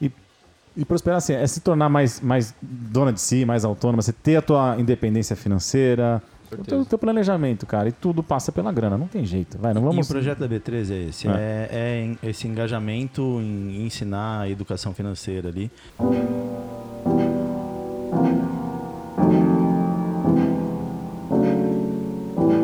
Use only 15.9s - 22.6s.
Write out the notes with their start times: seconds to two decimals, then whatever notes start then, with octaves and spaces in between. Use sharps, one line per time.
15.99 A#2 G3 B3
17.06 E2 B2 G3
18.12 E2 C3 F3 A#3
19.18 F2 C3 D#3 F#3 A3
20.24 E2 C3 E3 G#3
21.30 C#3 F#3 A3 D4
22.37 A2 E3 G3